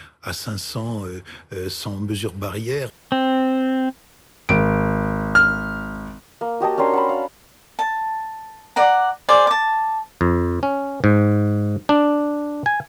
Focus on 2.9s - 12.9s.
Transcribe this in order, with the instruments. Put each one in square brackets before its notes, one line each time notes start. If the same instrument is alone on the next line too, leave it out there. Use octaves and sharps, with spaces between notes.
[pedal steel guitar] C4
[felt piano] G#1 D7
[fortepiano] F6
[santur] A#3
F#4 G4 D#5 A5
C#4 D4 A#4 C6
F#5 A5 B5
F5
[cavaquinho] A5
D5 F#5 A#5
G#4 C5 D5
A5 D6
[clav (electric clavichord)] F2
C#4
G#2
D4
G#5